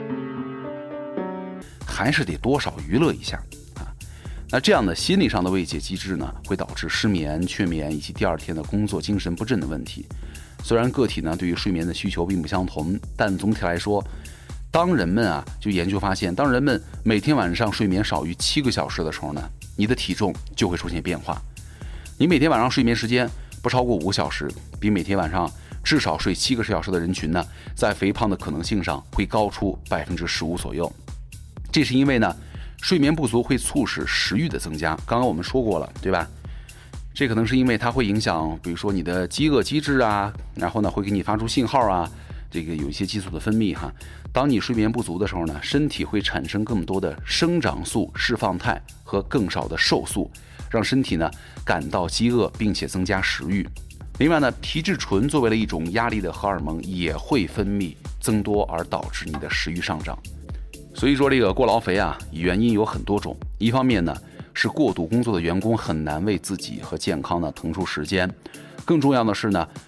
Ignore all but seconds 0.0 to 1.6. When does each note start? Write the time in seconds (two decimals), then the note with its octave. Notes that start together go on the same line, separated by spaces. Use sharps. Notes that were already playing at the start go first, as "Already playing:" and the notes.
Already playing: C#3 A3
0.09 C3
0.37 C3
0.64 D4
0.91 D4
1.17 F#3